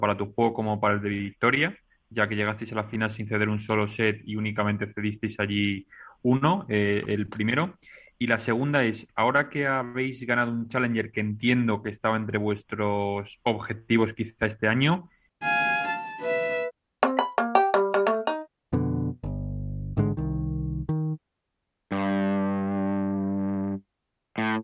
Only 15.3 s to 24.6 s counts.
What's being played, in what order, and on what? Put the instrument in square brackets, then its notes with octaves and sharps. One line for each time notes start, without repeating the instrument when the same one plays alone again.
[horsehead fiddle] F5 G#5
A5
B4 E5
[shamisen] C4
B5
A#3
G4
G3
G3
A3
D#4
[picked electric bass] F2 B2 D3
G1
A1 G#2 D3 G#3
C2 D#3
D#3
[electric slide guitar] G2
A2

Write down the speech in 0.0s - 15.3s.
para tu juego como para el de Victoria, ya que llegasteis a la final sin ceder un solo set y únicamente cedisteis allí uno, eh, el primero. Y la segunda es, ahora que habéis ganado un Challenger que entiendo que estaba entre vuestros objetivos quizá este año,